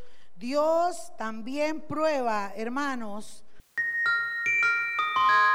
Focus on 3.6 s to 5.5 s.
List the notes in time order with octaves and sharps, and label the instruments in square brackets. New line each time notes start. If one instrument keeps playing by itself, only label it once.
[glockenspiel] A#6
F6
D7
F6
D#6
C6
G#6